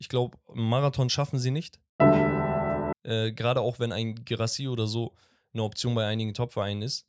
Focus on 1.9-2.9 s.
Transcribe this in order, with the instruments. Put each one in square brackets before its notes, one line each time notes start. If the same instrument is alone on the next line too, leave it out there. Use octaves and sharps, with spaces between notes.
[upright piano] E1 D2 D3 G3 E5